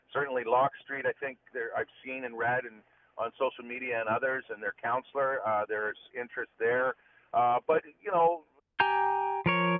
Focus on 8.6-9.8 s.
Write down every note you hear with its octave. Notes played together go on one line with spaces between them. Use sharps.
G4 G5 G#5 A#5 G6
F3 A#4 C#5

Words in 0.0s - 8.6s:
Certainly, Locke Street, I think there, I've seen and read and on social media and others, and their counselor, uh, there's interest there. Uh, but you know,